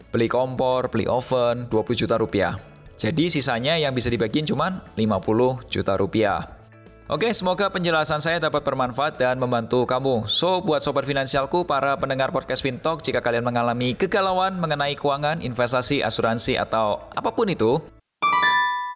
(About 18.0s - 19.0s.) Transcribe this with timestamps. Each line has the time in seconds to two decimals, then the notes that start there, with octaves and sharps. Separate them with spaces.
18.22 D6
18.32 B5
18.42 A6